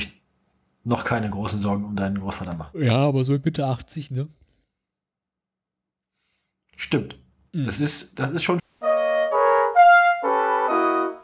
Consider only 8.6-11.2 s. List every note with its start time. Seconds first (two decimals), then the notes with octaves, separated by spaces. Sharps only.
8.83 A#3 C#5 D#5
9.32 G#4 A#4 B4 C#5 B5
9.76 F5
10.24 C#4 G4 A4 B4
10.68 A#3 E4 F#4 D#5 D#6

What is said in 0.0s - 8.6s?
ich, noch keine großen Sorgen um deinen Großvater machen. Ja, aber so mit Mitte 80, ne? Stimmt. Mhm. Das ist, das ist schon